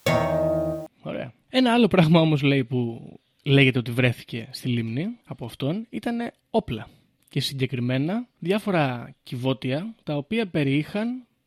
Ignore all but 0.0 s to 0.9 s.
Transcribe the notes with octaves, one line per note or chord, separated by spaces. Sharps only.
E2 D#3 C#5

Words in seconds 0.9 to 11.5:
Ωραία. Ένα άλλο πράγμα όμως λέει που λέγεται ότι βρέθηκε στη λίμνη από αυτόν ήταν όπλα. Και συγκεκριμένα διάφορα κυβότια τα οποία περιείχαν